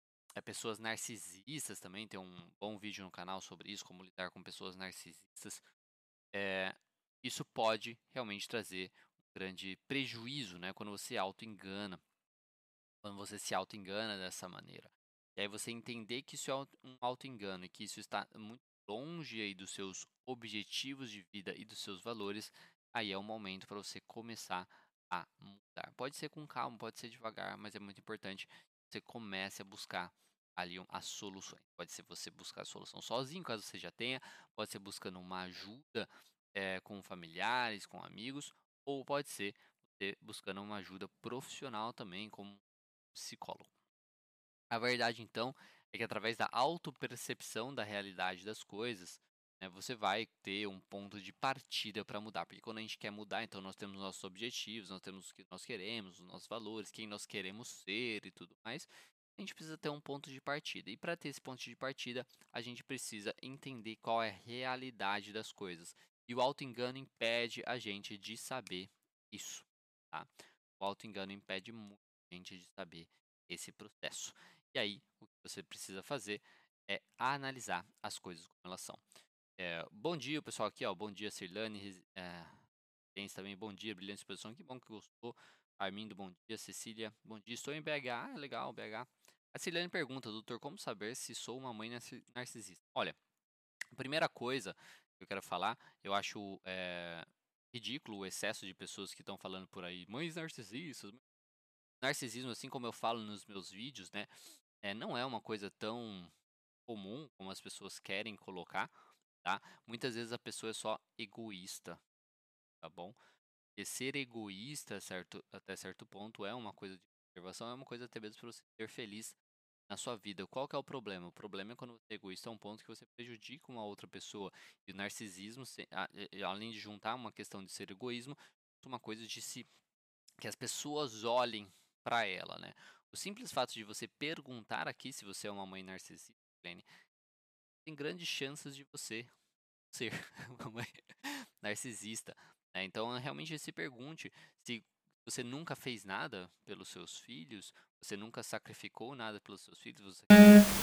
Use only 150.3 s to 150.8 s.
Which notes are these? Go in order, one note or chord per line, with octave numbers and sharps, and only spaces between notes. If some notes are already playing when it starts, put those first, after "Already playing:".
Already playing: G#3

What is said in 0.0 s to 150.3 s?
é, pessoas narcisistas também, tem um bom vídeo no canal sobre isso, como lidar com pessoas narcisistas. Isso pode realmente trazer um grande prejuízo, né? Quando você auto-engana, quando você se auto-engana dessa maneira. E aí você entender que isso é um auto-engano e que isso está muito longe aí dos seus objetivos de vida e dos seus valores, aí é o momento para você começar a mudar. Pode ser com calma, pode ser devagar, mas é muito importante que você comece a buscar ali as soluções. Pode ser você buscar a solução sozinho, caso você já tenha, pode ser buscando uma ajuda é, com familiares, com amigos, ou pode ser você buscando uma ajuda profissional também, como psicólogo. A verdade, então, é que através da autopercepção da realidade das coisas, né, você vai ter um ponto de partida para mudar. Porque quando a gente quer mudar, então nós temos nossos objetivos, nós temos o que nós queremos, os nossos valores, quem nós queremos ser e tudo mais a gente precisa ter um ponto de partida. E para ter esse ponto de partida, a gente precisa entender qual é a realidade das coisas. E o auto-engano impede a gente de saber isso. Tá? O auto-engano impede muito a gente de saber esse processo. E aí, o que você precisa fazer é analisar as coisas como elas são. É, bom dia, pessoal aqui, ó. Bom dia, Cirlane. É, tem também, bom dia, brilhante exposição. Que bom que gostou. Armindo, bom dia. Cecília, bom dia. Estou em BH. Ah, legal, BH. A Ciliane pergunta, doutor, como saber se sou uma mãe narcisista? Olha, a primeira coisa eu quero falar, eu acho é, ridículo o excesso de pessoas que estão falando por aí, mães narcisistas. Narcisismo, assim como eu falo nos meus vídeos, né, é, não é uma coisa tão comum como as pessoas querem colocar, tá? Muitas vezes a pessoa é só egoísta, tá bom? E ser egoísta certo, até certo ponto é uma coisa de observação, é uma coisa até mesmo para você ser feliz na sua vida. Qual que é o problema? O problema é quando você é egoísta a um ponto que você prejudica uma outra pessoa. E o narcisismo, além de juntar uma questão de ser egoísmo, uma coisa de se que as pessoas olhem para ela, né? O simples fato de você perguntar aqui se você é uma mãe narcisista, tem grandes chances de você ser uma mãe narcisista. Né? Então, realmente se pergunte se você nunca fez nada pelos seus filhos, você nunca sacrificou nada pelos seus filhos, você